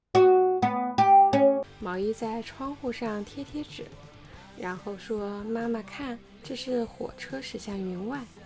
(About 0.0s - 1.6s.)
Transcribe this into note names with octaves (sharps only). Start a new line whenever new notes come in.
F#4
B3
G4
C#4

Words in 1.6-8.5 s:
毛衣在窗户上贴贴纸，然后说：“妈妈看，这是火车驶向云外。”